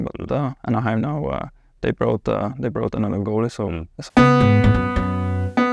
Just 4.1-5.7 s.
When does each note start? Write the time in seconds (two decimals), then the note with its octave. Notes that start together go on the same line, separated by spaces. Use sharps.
4.17 C#3 B3
4.40 G#2
4.64 G#2
4.74 F#2
4.96 F#2
5.57 B3